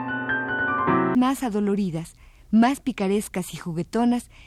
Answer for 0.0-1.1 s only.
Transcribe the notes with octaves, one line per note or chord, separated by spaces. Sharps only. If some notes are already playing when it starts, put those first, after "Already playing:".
Already playing: B2 C4 A5
F#6
G6
F#6
F#6
D6
C6
C3 F#3 C4 E4 D6